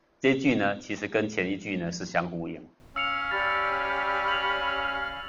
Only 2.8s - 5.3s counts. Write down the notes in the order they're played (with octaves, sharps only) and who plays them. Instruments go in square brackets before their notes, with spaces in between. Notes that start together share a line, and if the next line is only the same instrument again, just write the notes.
[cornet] C#4 [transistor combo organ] F5 [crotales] E6 C#7 F7
[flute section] G4 D5 B5 [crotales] A6
[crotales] F7 F#7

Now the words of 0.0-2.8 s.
这句呢，其实跟前一句呢是相呼应。